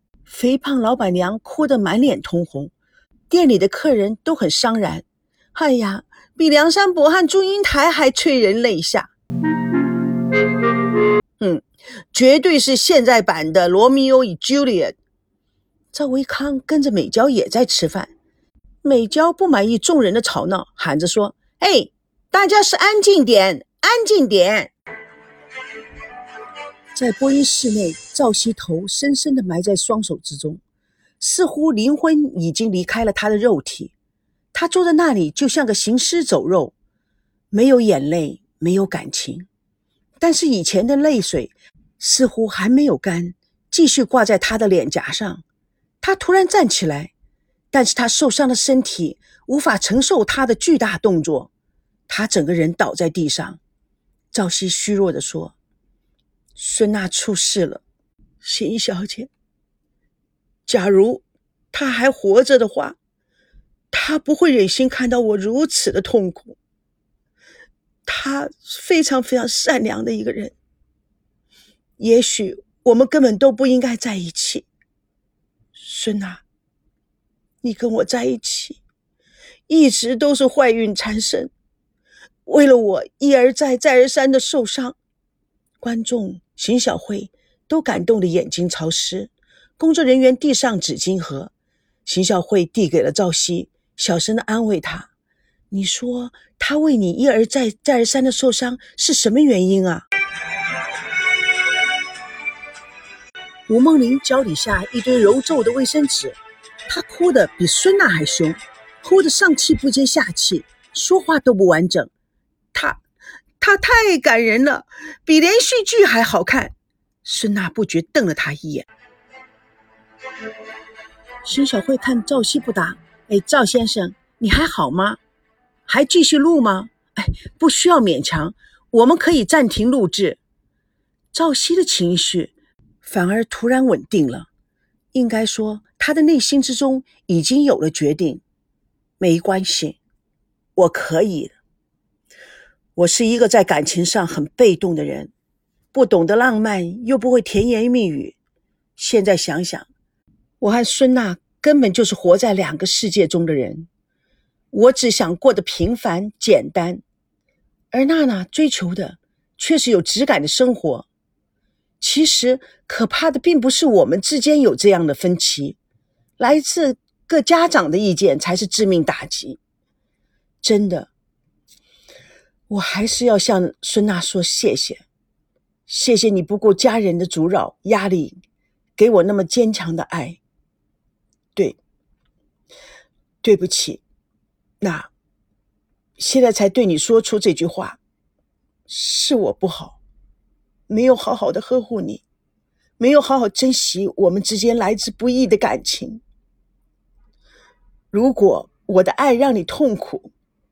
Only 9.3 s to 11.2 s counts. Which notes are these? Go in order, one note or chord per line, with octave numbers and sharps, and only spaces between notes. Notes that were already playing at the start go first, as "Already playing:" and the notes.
Already playing: C3 F3 A#3
D#4
C#4 F4
G#4 C5
G4 A#4
F4 G#4